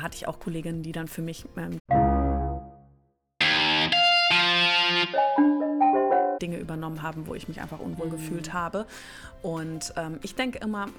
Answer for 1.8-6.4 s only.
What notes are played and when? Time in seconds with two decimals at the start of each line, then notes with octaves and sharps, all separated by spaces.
1.91 C#2 E4 F5
3.41 D#2
3.93 F5
4.32 F3
5.14 C#5 D#5 G#5
5.36 D4 B5
5.60 B4 D#5
5.81 G5 A5 C6
5.93 G4 C5 E5 C6
6.10 F4 G4 B4 C#5 F#5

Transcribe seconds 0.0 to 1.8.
hatte ich auch Kolleginnen, die dann für mich ähm,